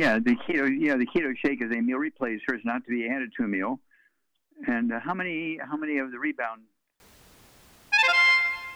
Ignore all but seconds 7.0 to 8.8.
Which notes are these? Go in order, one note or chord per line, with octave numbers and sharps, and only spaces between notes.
G#5
A5
C5
F5
C6